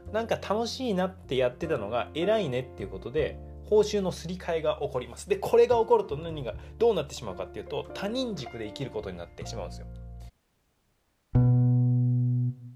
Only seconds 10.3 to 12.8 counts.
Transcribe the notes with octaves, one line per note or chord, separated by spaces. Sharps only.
B2